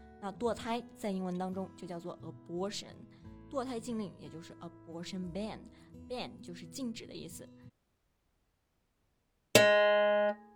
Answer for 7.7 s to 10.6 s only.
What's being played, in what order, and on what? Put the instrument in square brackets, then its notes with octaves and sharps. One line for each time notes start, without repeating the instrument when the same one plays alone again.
[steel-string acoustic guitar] G#3